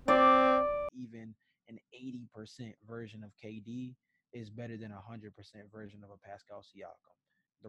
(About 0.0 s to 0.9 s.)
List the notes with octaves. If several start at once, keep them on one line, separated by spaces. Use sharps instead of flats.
C4 D5